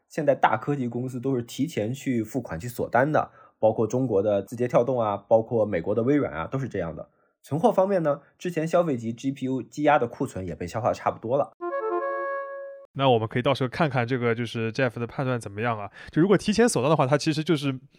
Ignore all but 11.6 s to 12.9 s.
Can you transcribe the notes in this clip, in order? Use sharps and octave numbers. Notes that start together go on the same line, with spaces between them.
F4
C#5
A4
F4
C#5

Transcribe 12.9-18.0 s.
那我们可以到时候看看这个就是 Jeff 的判断怎么样啊？就如果提前锁单的话，它其实就是